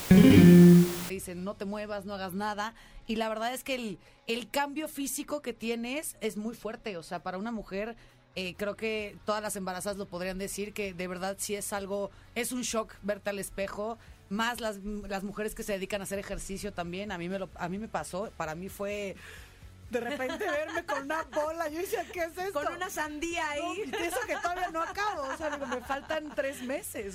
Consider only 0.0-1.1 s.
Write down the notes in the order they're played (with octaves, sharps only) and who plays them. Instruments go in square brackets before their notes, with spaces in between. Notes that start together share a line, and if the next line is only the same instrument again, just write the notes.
[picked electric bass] F#3
G#3
C4
G2
F3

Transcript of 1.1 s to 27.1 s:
dicen no te muevas, no hagas nada y la verdad es que el, el cambio físico que tienes es muy fuerte, o sea, para una mujer Eh, creo que todas las embarazadas lo podrían decir, que de verdad sí es algo, es un shock verte al espejo, más las, las mujeres que se dedican a hacer ejercicio también, a mí me, lo, a mí me pasó, para mí fue de repente verme con una bola. Yo decía, ¿qué es esto? Con una sandía ahí. No, y eso que todavía no acabo. O sea, digo, me faltan tres meses.